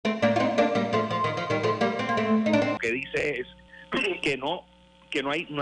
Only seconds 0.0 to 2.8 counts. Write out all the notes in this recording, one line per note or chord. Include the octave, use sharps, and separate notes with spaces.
A3 C4
A#3 D4
F4
C4 D#4
A#3 D4
G3 A#3
F3 A3
F3
D#3
F3
D#3 G3
F3 A3
G3 A#3
C4
A#3
A3 C4
D#4
D4
C4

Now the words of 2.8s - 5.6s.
que dice es que no que no hay no